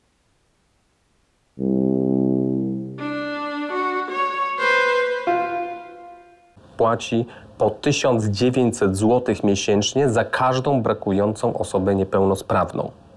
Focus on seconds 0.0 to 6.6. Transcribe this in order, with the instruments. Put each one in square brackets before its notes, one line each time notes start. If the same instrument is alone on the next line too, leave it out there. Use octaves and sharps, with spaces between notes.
[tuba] C2
[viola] D4
F#4
C#5
B4 C5
[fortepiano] F4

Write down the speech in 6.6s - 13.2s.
płaci po 1900 zł miesięcznie za każdą brakującą osobę niepełnosprawną.